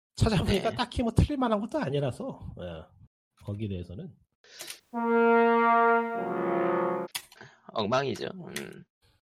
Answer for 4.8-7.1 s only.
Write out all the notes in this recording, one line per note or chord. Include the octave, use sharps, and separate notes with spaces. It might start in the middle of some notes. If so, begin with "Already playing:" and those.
A#3
C#2 F3 F#3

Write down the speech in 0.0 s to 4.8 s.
찾아보니까 네. 딱히 뭐 틀릴 만한 것도 아니라서 예, 거기에 대해서는